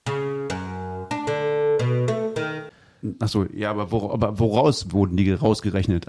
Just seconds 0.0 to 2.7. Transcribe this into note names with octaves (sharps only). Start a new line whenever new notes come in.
C#3
F#2
D4
D3
B2
A3
D#3